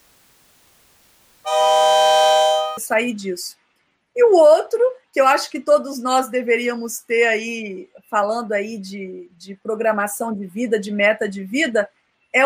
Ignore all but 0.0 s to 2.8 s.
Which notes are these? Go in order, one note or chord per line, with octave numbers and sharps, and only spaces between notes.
B4 D#5 G5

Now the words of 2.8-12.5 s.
sair disso. E o outro, que eu acho que todos nós deveríamos ter aí, falando aí de, de programação de vida, de meta de vida, é